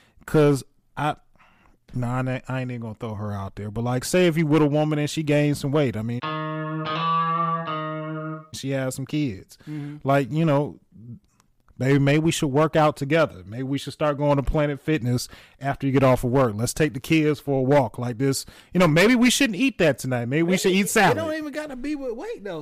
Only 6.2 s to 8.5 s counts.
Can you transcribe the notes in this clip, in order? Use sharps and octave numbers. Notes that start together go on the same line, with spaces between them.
D#3
D#3
E3
D#3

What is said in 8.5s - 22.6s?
she has some kids. Mm-hmm. Like, you know, Maybe maybe we should work out together. Maybe we should start going to Planet Fitness after you get off of work. Let's take the kids for a walk like this. You know, maybe we shouldn't eat that tonight. Maybe we should eat salad. It don't even gotta be with weight though.